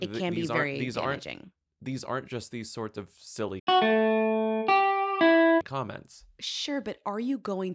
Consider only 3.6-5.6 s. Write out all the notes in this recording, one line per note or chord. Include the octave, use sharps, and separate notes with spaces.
F#4
A3
G4
E4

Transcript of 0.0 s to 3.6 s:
It th- can be these aren't very these damaging. aren't these aren't just these sorts of silly